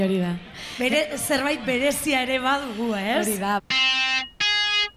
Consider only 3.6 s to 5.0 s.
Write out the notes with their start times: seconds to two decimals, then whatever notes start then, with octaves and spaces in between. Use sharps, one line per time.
3.71 C4
4.41 G#4